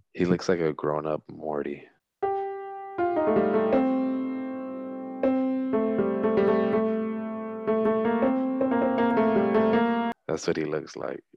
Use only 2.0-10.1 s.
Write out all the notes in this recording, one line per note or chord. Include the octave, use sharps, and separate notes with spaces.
G4
F4
D#4
A3
G3
A3
C4
C4
A3
G3
A3
G3
A3
A3
A3
A3
A#3
C4
C4
A#3
C4
A#3
A#3
A3
G3
A3
A#3